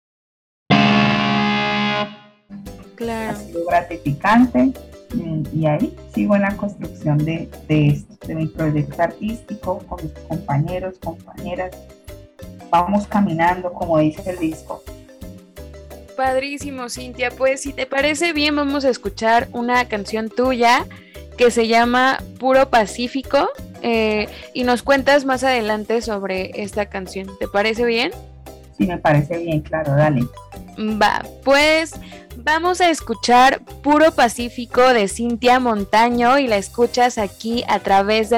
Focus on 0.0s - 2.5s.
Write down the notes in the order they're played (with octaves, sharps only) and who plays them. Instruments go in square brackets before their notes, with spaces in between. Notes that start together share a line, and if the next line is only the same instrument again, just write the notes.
[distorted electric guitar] G#3 F5